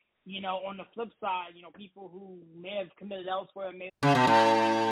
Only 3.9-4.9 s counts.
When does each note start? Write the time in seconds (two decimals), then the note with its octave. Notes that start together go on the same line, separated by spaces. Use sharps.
4.03 C#3
4.15 B2
4.27 A2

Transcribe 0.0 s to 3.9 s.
you know, on the flip side, you know, people who may have committed elsewhere may